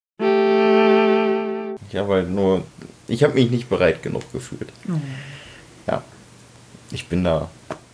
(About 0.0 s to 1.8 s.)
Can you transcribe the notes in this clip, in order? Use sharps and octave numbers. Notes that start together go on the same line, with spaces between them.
A3 G4